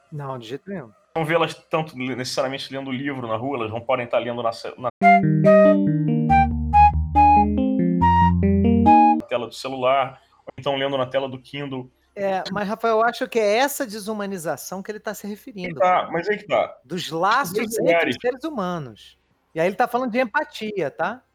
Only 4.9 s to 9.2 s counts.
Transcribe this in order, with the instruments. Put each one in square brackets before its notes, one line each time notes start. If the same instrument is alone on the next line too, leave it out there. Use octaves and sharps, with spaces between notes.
[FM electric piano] G3 [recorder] F5
[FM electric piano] D#3
[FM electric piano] G3 [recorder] D#5
[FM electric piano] D4
D#3
A#3
[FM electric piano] D2 [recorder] G5
[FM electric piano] D2
[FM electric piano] D#2 [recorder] G#5
[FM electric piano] D#2
[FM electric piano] D4 [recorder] G#5
[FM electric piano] G#3
C4
F3
[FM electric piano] F2 [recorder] A#5
[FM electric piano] F2
G3
A#3
[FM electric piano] D#4 [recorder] G#5